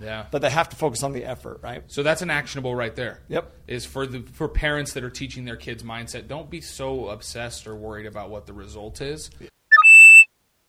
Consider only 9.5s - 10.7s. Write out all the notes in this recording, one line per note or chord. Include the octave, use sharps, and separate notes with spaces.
A6
D#6
E7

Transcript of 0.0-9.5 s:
Yeah. But they have to focus on the effort, right? So that's an actionable right there. Yep. Is for the for parents that are teaching their kids mindset, don't be so obsessed or worried about what the result is,